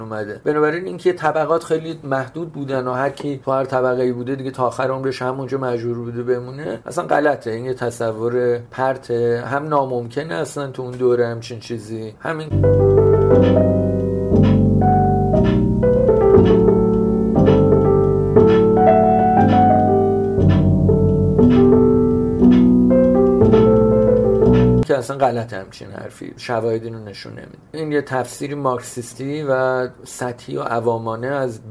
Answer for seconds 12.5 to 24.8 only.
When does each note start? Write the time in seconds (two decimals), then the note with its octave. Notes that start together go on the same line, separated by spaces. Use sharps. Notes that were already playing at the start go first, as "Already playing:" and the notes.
Already playing: G1 G2 E3
12.63 B4
12.79 G4
12.97 A4
13.13 A4
13.30 G2 F#3 C4 D#4 B4
13.56 D#5
14.31 G1 G2 D#3 A3 C4
14.81 F#5
15.33 B1 A2 G3 D#4 D#5
15.83 B4
15.96 C5
16.08 A4
16.21 G4
16.34 A1 A2 F#3 A4
16.50 A4
16.68 A4
17.35 G1 G2 D#3 G3 C4 G4
17.47 A4
17.72 A4
17.85 G4
18.36 A2 F#3 A3 E4 A4
18.77 F#5
18.87 E5
19.03 F#5
19.19 F#5
19.37 G2 D#3 A3 C4 G5
19.53 F#5
19.70 D#5
19.88 G4
20.38 G1 F#2 D#3
20.89 A4
21.38 E2 B2 G3 A4
21.56 G4
21.72 A4
22.39 B1 B2 F#3 B3 E4
22.90 C5
23.15 G4
23.40 B1 A2 G3 A4
23.53 A4
23.66 C5
23.91 C5
24.07 B4
24.24 G4
24.41 B1 B2 G3 A4